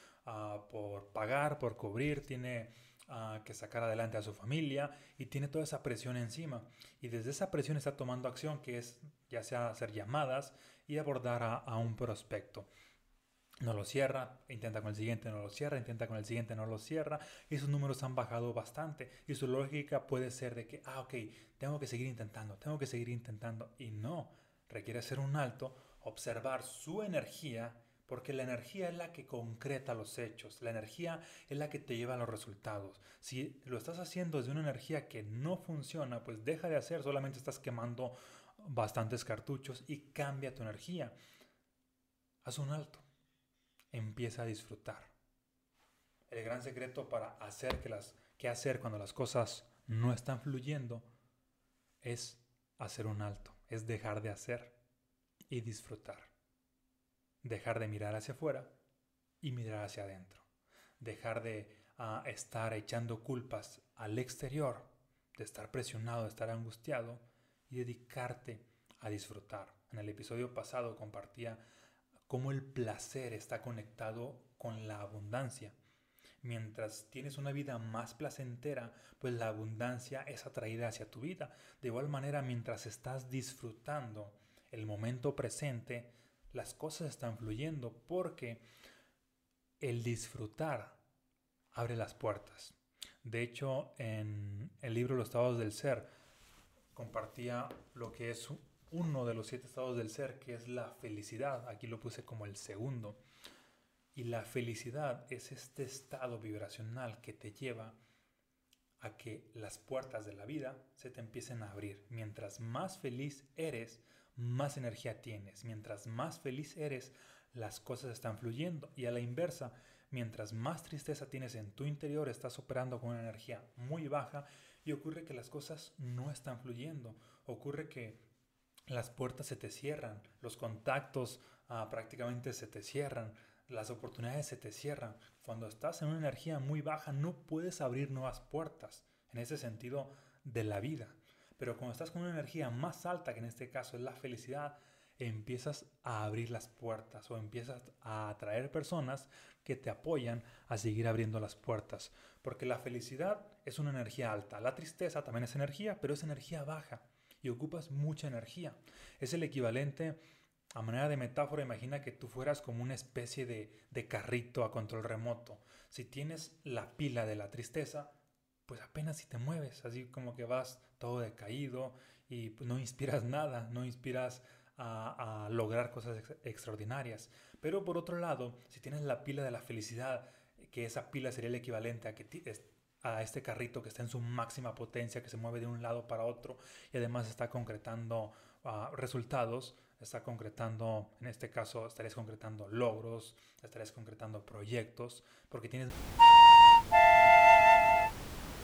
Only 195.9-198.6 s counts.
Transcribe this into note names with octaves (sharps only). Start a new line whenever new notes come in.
A#5
E5 F5 A5